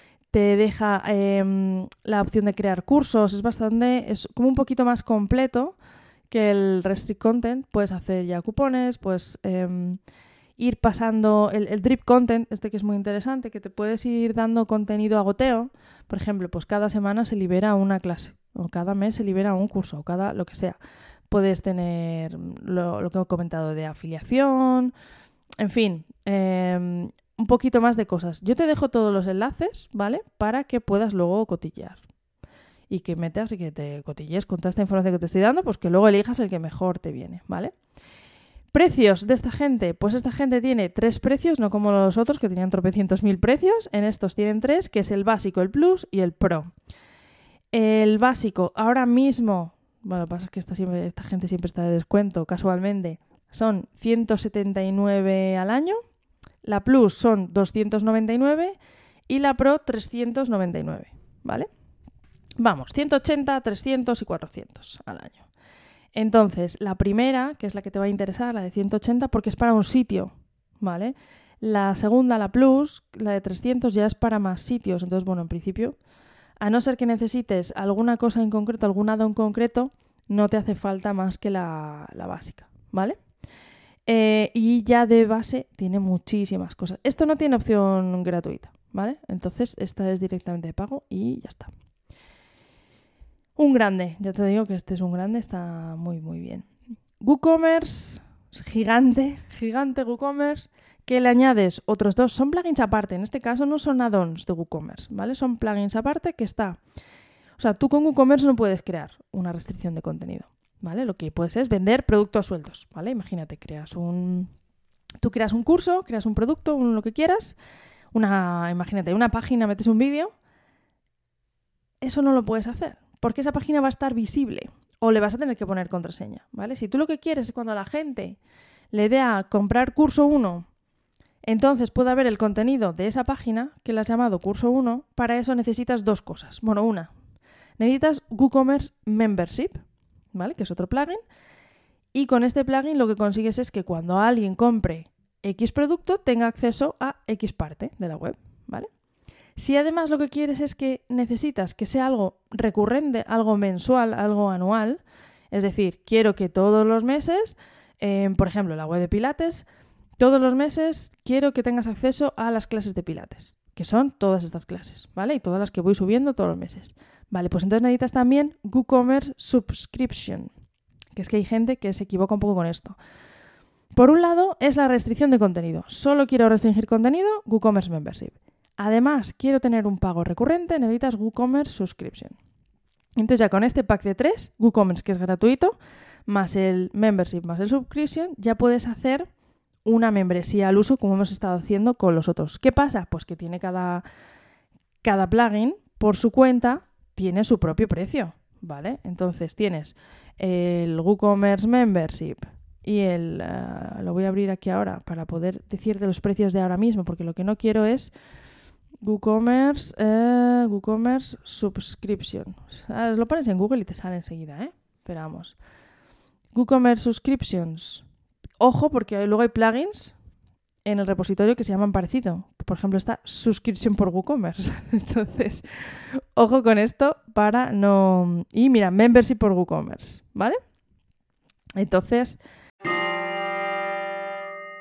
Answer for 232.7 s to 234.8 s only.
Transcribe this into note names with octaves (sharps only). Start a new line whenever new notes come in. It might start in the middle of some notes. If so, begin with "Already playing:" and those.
F3 G3 F4 D#6 A#6 C7